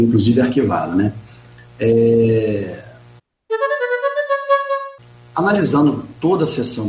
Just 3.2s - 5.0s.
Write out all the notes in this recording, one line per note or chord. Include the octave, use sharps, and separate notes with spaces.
A4
C#5
D5
B4
B4
C#5
D5
C#5
C#5
C#5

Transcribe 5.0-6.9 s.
analisando toda a sessão